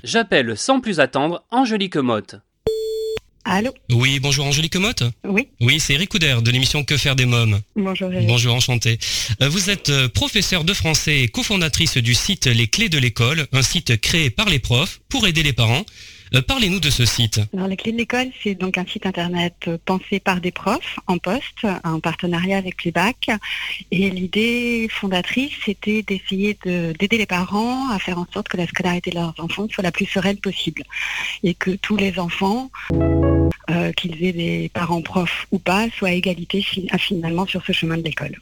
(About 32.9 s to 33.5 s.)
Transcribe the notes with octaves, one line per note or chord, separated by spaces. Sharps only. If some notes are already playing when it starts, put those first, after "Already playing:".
Already playing: E2 C#3 E3
E5
C#5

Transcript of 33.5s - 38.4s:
euh, qu'ils aient des parents profs ou pas, soient à égalité finalement sur ce chemin de l'école.